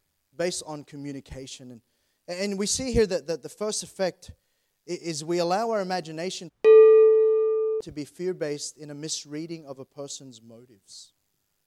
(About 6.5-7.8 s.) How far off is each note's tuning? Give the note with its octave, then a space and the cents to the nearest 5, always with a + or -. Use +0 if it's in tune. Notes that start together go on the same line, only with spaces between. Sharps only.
A4 -5